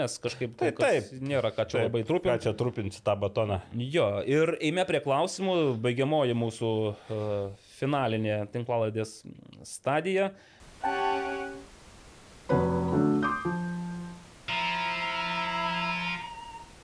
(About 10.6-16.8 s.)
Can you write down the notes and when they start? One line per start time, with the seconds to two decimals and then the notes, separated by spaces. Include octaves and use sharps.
10.84 C#4 G4 F#5 G5 A5
12.49 F1 F#3 B3 C#4 B4 B5
12.92 D3 F#3 A3 D4
13.23 C6 D6 D#6 G6
13.45 F3
14.49 F3 E4 A#5